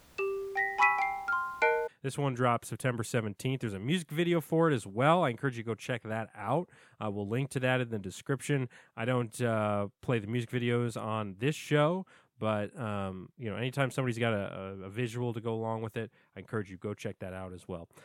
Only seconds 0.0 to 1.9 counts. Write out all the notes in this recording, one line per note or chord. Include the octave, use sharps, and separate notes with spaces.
G4 E7
G5 A#6 B6
G#5 B5 C#6 E6 B6 D#7
G5 C7
C6 F6
A#4 D#5 A5 F#6 C7 D7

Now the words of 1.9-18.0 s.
This one drops September 17th. There's a music video for it as well. I encourage you to go check that out. Uh, we'll link to that in the description. I don't uh, play the music videos on this show, but um, you know, anytime somebody's got a, a, a, visual to go along with it, I encourage you go check that out as well.